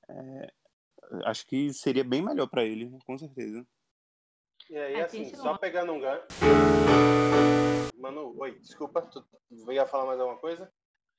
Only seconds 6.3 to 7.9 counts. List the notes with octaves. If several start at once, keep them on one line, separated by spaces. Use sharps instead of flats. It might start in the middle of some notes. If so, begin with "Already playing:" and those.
E2 D3 A3
B2 B3 D4 A4
B2 B3 D4 A4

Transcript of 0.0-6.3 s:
é, acho que seria bem melhor para ele, com certeza. E aí, assim, só pegando um gancho.